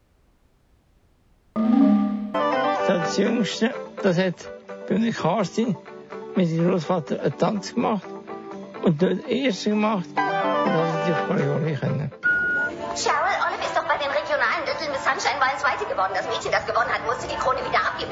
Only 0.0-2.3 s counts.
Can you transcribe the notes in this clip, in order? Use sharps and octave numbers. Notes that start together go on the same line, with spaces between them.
A3
B3
C#4
G#3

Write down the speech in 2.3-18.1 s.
Das Jüngste, das hat bei der Kerstin mit dem Großvater einen Tanz gemacht und dort den ersten gemacht und das hat die können. Olive ist doch bei den Miss Sunshine Wahlen Zweite geworden. Das Mädchen, das gewonnen hat, musste die Krone wieder abgeben.